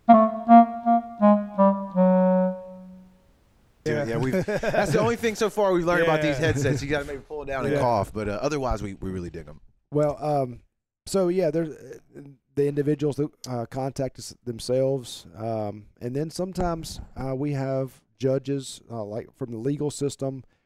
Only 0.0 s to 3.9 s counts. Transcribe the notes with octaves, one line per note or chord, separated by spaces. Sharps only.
A#3
A3
A#3
A#3
G#3
G3
F#3